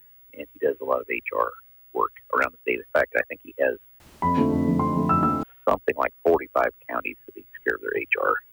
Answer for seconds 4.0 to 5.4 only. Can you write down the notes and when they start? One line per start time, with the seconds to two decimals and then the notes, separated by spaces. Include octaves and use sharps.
4.22 F2 B5
4.37 D3 F3 A3
4.52 F2
4.66 D3 F3 A3
4.79 F2 C6
4.95 D3 F3 A3
5.09 F2 E6
5.22 D3 F3 A3 E6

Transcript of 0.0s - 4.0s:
and he does a lot of HR work around the state. In fact, I think he has